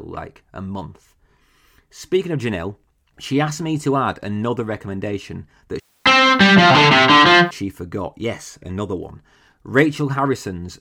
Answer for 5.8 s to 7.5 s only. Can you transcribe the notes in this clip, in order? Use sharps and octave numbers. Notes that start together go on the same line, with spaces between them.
C4
G3
F3
C3
D3
C3
D3
F3